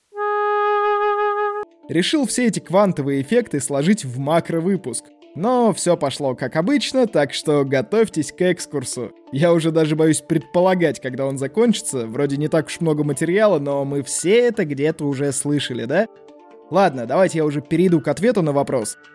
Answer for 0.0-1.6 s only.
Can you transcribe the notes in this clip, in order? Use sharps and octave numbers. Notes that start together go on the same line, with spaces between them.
G#4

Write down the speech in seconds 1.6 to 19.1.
Решил все эти квантовые эффекты сложить в макро-выпуск. Но все пошло как обычно, так что готовьтесь к экскурсу. Я уже даже боюсь предполагать, когда он закончится. Вроде не так уж много материала, но мы все это где-то уже слышали, да? Ладно, давайте я уже перейду к ответу на вопрос.